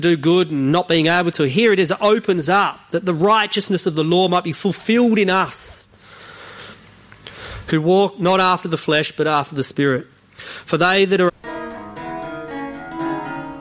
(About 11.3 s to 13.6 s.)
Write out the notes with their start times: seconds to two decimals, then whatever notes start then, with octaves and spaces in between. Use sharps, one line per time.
11.44 A#3 E4 B4 D#5
11.70 G#2
11.96 E3 G#3 B3
12.22 D#3
12.48 A#3 C#4
12.74 E2
12.91 E4
12.99 D#3 F#3 C#4 G#4
13.09 D#4
13.25 D#3 C#4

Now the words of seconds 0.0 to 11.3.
do good and not being able to. Here it is, it opens up that the righteousness of the law might be fulfilled in us, who walk not after the flesh, but after the Spirit. For they that are